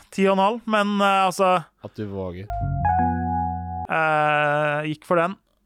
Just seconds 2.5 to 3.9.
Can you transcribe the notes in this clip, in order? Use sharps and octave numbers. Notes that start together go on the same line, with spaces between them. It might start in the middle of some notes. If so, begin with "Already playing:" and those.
Already playing: G#1 F5
F#2 C#3
F2 G#5
F#5
F3 B3 G#5